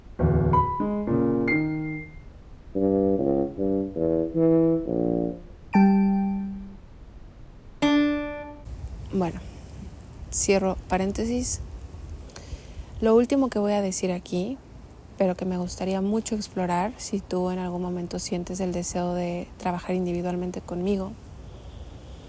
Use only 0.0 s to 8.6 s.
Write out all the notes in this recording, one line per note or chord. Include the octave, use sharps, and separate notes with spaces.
D1 E2
B5
G#3
A#2 C#3
D#3 C7
G2
C#2
G2
E2
E3
A#1
G3 G5 A5 D7
D4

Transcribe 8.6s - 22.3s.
Bueno, cierro paréntesis. Lo último que voy a decir aquí, pero que me gustaría mucho explorar si tú en algún momento sientes el deseo de trabajar individualmente conmigo,